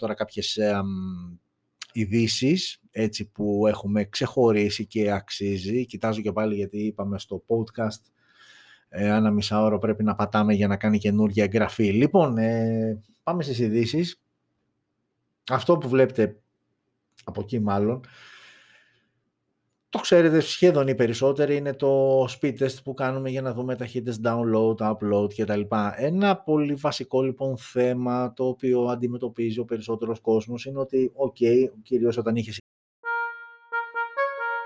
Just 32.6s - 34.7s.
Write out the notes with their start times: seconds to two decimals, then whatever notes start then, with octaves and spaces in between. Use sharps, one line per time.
33.05 A#4
33.73 A#4
33.95 A#4
34.17 C#5
34.40 A#4